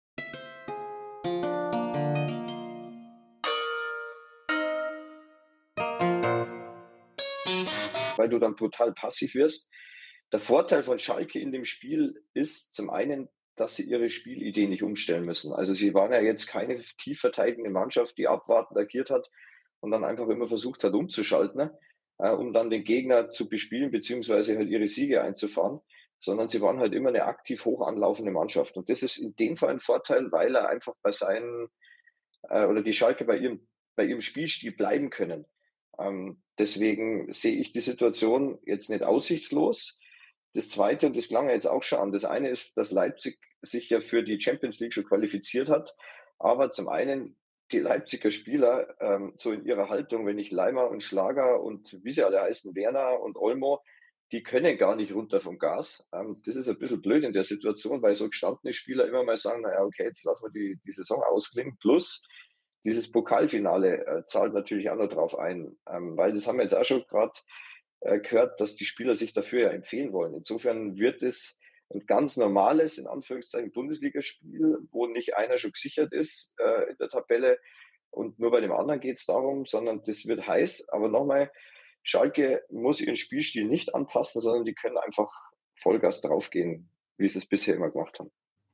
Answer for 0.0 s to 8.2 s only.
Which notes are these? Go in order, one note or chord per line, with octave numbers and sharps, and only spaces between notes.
E5
C5
G#4
F3
D4
A#3
D3
D#5
A#3
C6
A#4 D5 C#6 D#6
C4 D#4 D#5 F6
A#3 D#5
F3 F4
A#2 C5 F#5
C#5
F#3
G#2 D#4
E5 A#5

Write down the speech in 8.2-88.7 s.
weil du dann total passiv wirst. Der Vorteil von Schalke in dem Spiel ist zum einen, dass sie ihre Spielidee nicht umstellen müssen. Also sie waren ja jetzt keine tief verteidigende Mannschaft, die abwartend agiert hat und dann einfach immer versucht hat umzuschalten, äh, um dann den Gegner zu bespielen beziehungsweise halt ihre Siege einzufahren, sondern sie waren halt immer eine aktiv hoch anlaufende Mannschaft. Und das ist in dem Fall ein Vorteil, weil er einfach bei seinen äh, oder die Schalke bei ihrem bei ihrem Spielstil bleiben können. Ähm, deswegen sehe ich die Situation jetzt nicht aussichtslos. Das Zweite, und das klang ja jetzt auch schon an, das eine ist, dass Leipzig sich ja für die Champions League schon qualifiziert hat. Aber zum einen die Leipziger Spieler ähm, so in ihrer Haltung, wenn ich Leimer und Schlager und wie sie alle heißen, Werner und Olmo, die können gar nicht runter vom Gas. Ähm, das ist ein bisschen blöd in der Situation, weil so gestandene Spieler immer mal sagen, naja, okay, jetzt lassen wir die, die Saison ausklingen. Plus, dieses Pokalfinale äh, zahlt natürlich auch noch drauf ein, ähm, weil das haben wir jetzt auch schon gerade äh, gehört, dass die Spieler sich dafür ja empfehlen wollen. Insofern wird es ein ganz normales, in Anführungszeichen, Bundesligaspiel, wo nicht einer schon gesichert ist äh, in der Tabelle und nur bei dem anderen geht es darum, sondern das wird heiß. Aber nochmal, Schalke muss ihren Spielstil nicht anpassen, sondern die können einfach Vollgas draufgehen, wie sie es bisher immer gemacht haben.